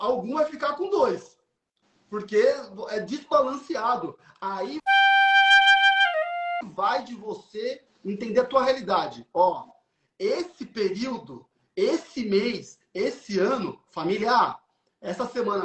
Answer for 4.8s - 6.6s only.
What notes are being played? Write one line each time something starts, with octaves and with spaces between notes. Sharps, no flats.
G5
F5
D#5
F5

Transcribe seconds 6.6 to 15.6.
vai de você entender a tua realidade. Ó, esse período, esse mês, esse ano, familiar, essa semana